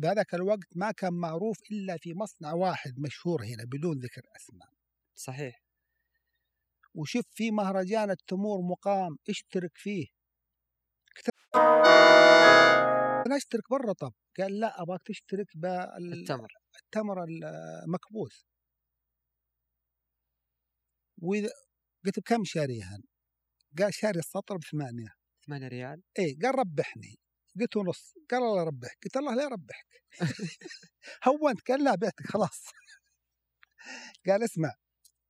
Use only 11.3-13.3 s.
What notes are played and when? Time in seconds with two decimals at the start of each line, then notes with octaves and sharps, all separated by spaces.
11.54 D#3 A#3 B3 D#5
11.85 E3 F#4 D5 F5 F#5
12.42 C3 G#4 G#5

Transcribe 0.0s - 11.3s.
بهذاك الوقت ما كان معروف إلا في مصنع واحد مشهور هنا بدون ذكر أسماء. صحيح. وشوف في مهرجان التمور مقام اشترك فيه. قلت